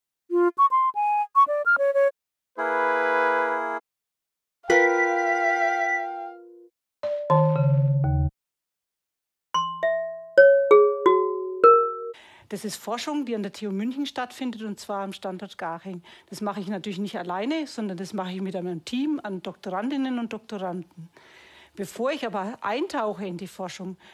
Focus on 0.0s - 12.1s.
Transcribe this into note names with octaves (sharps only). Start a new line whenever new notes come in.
F4
C#6
C6
G#5
C#6
D5
F6
C#5
C#5
A#3 E4 G#4 B4
F4 A#4 B4 F5 G5 B6
D5
D#3 A5
C#3
D#2
C6
E5
C#5
G#4
F#4
A#4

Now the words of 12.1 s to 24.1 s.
Das ist Forschung, die an der TU München stattfindet und zwar am Standort Garching. Das mache ich natürlich nicht alleine, sondern das mache ich mit einem Team an Doktorandinnen und Doktoranden. Bevor ich aber eintauche in die Forschung,